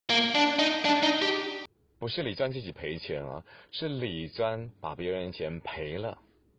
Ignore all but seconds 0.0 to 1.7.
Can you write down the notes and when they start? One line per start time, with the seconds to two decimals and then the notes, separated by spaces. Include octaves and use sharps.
0.10 A#3
0.35 D4
0.59 D#4
0.85 D4
1.03 D#4
1.22 G4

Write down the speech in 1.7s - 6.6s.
不是李专自己赔钱啊，是李专把别人钱赔了，